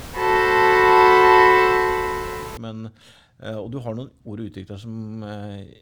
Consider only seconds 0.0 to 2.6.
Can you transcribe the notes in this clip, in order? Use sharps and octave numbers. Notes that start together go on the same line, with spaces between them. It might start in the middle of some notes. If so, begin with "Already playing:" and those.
F#4 A4 C5 A5 B5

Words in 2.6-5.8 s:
Men, uh, og du har noen ord og uttrykk der som uh,